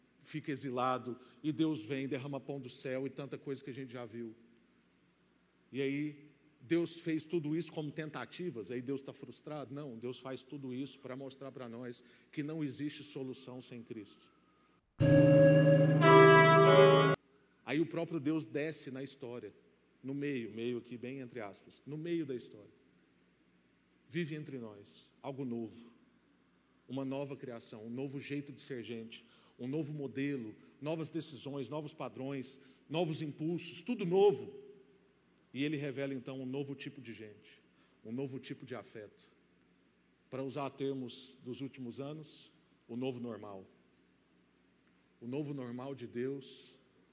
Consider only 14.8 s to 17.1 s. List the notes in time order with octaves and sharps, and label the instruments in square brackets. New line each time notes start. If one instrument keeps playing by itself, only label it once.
[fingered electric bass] C3 D#3 D4 [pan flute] C#5
[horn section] E4 [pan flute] G4
[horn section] G#3 C#4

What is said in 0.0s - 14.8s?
fica exilado, e Deus vem, derrama pão do céu e tanta coisa que a gente já viu. E aí Deus fez tudo isso como tentativas, aí Deus está frustrado? Não, Deus faz tudo isso para mostrar para nós que não existe solução sem Cristo.